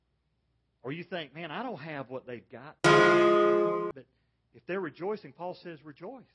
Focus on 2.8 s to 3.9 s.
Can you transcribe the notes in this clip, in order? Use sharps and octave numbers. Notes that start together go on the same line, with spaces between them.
F3 G#3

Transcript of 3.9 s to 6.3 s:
But if they're rejoicing, Paul says, rejoice.